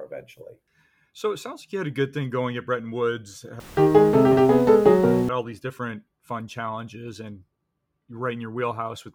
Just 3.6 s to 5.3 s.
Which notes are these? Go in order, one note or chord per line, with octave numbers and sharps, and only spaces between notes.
D#3 G4
G#3 G#4
C3 A4
G4
C3
G4
B3 G#4
G#3 A4
F#3 G#4
B2 A#4